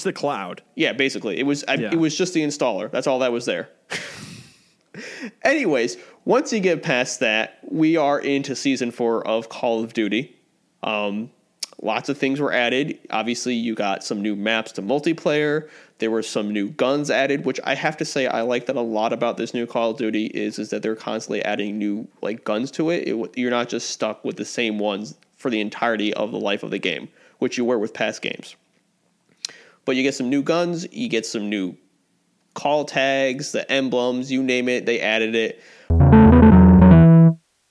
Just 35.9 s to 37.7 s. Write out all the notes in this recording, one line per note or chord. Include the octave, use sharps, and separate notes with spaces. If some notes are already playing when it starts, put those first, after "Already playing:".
Already playing: E2
C#3
A3
E2
B3
A3
E2 F#3
E2 F#3
E3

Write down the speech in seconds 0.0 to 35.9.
the cloud. Yeah, basically, it was I, Yeah. it was just the installer. That's all that was there. Anyways, once you get past that, we are into season four of Call of Duty. Um, lots of things were added. Obviously, you got some new maps to multiplayer. There were some new guns added, which I have to say I like that a lot about this new Call of Duty is is that they're constantly adding new like guns to it. it you're not just stuck with the same ones for the entirety of the life of the game, which you were with past games. But you get some new guns, you get some new call tags, the emblems, you name it, they added it.